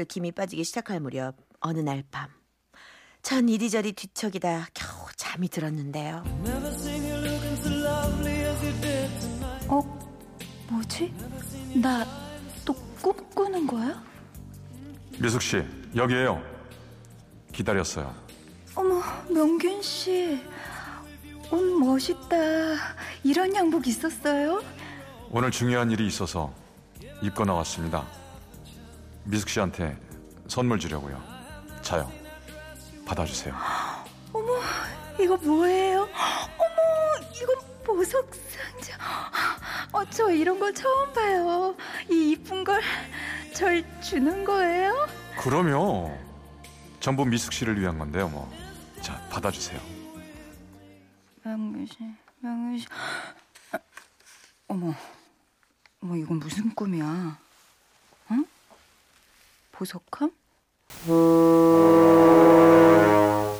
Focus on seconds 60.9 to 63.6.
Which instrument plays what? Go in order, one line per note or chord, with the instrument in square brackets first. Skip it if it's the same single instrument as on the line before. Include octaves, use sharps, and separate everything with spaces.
[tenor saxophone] E3
[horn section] G#2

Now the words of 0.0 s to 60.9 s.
김이 빠지기 시작할 무렵 어느 날 밤. 전 이리저리 뒤척이다 겨우 잠이 들었는데요. 어? 뭐지? 나또 꿈꾸는 거야? 미숙 씨, 여기에요. 기다렸어요. 어머, 명균 씨. 옷 멋있다. 이런 양복 있었어요? 오늘 중요한 일이 있어서 입고 나왔습니다. 미숙 씨한테 선물 주려고요. 자요. 받아주세요. 어머, 이거 뭐예요? 어머, 이건 보석 상자. 어, 저 이런 거 처음 봐요. 이 이쁜 걸절 주는 거예요? 그럼요. 전부 미숙 씨를 위한 건데요, 뭐. 자, 받아주세요. 명균 씨, 명균 씨. 어머, 어머 이건 무슨 꿈이야? 응? 보석함?